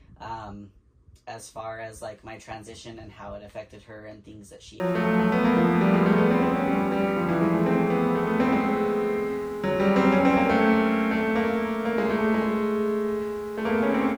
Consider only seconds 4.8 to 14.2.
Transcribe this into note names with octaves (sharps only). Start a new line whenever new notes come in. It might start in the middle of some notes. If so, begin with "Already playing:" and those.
Already playing: F3 F#3
A3
A3
B3
A#3
F3
G3
G#3
A3
B3
C4
C4
C#4
G3
G3
F3
E3
G#3
A3
C4
B3
A3
B3
C4
G#3
F#3
G3
C4
C#4
C4
A#3
A3
A3
A#3
A#3
G#3
A3
G#3
A3
A#3
B3
C#4
C4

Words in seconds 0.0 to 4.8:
Um, as far as like my transition and how it affected her and things that she